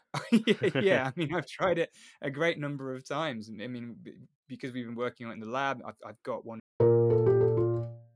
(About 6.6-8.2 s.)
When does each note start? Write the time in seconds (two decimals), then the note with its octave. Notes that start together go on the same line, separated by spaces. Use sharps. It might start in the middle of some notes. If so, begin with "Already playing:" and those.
6.80 A#2 A#4
7.10 A4
7.26 G4
7.41 A4
7.57 F4